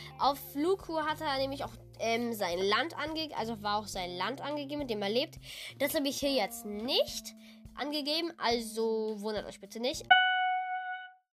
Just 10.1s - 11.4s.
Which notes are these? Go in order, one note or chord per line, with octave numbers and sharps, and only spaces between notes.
F#5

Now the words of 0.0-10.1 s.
auf Luku hat er nämlich auch ähm, sein Land angegeben. Also war auch sein Land angegeben, in dem er lebt. Das habe ich hier jetzt nicht angegeben, also wundert euch bitte nicht.